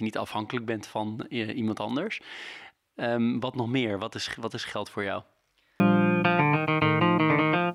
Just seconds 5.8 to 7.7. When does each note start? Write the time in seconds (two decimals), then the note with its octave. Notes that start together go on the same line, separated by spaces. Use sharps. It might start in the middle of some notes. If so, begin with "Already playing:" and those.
Already playing: A#2 F3 G3 D4
6.25 F3
6.39 D3
6.53 D#3
6.68 D#3
6.82 A2 D#3 A3 D#4
7.01 F3
7.20 D#3
7.30 D3
7.39 D#3
7.53 F3